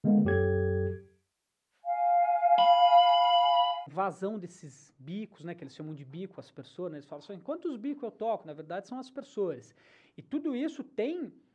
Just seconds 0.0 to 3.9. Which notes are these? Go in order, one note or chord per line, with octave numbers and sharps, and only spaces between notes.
D3 G#3 A#3 B3
F#2 F#3 G4 A4 G#6
F5 G#5
B5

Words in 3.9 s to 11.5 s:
vazão desses bicos, né, que eles chamam de bico, aspersor, né, eles falam assim, quantos bicos eu toco? Na verdade, são aspersores. E tudo isso tem